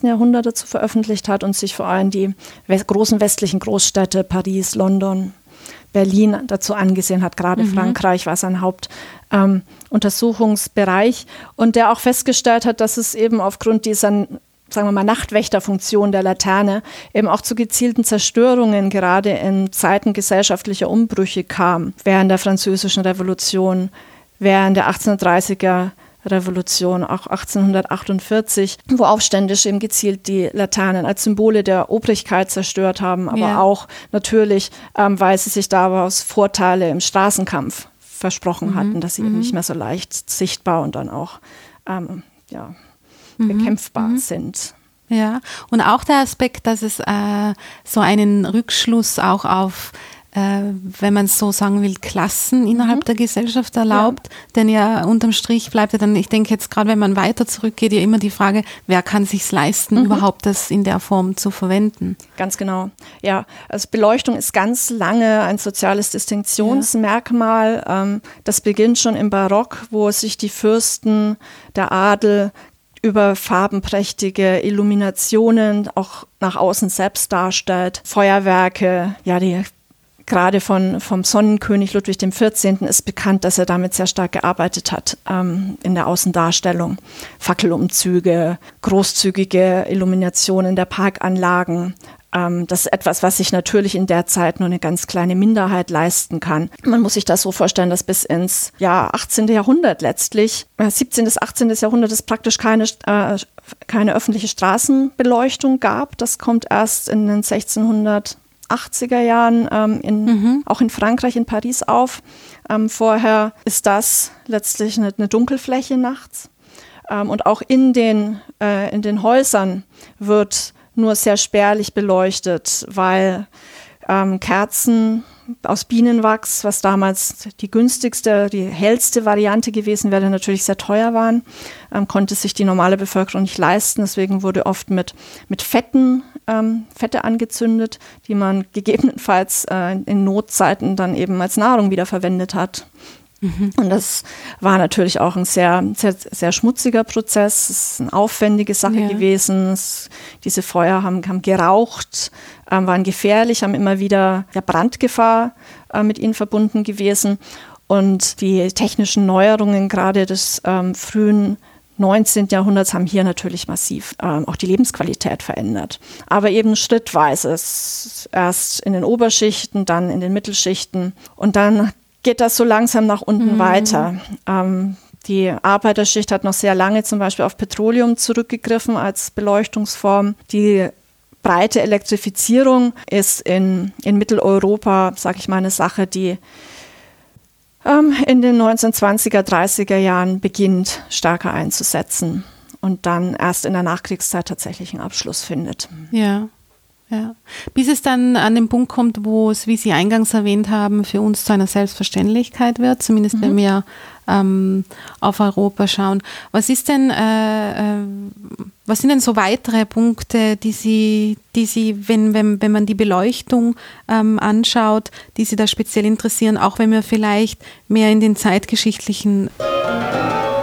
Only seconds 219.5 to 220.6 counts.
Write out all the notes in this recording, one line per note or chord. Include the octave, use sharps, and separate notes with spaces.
C#4 F4 D#5
F3 A#3
D3 G3 D4 F#5
E3 C4 D4 D#4
D4 D#4 A4
C#5